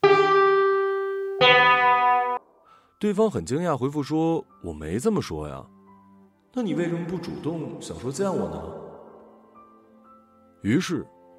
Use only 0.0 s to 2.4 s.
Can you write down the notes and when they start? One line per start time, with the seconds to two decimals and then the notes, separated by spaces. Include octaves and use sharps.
0.03 G4
1.41 B3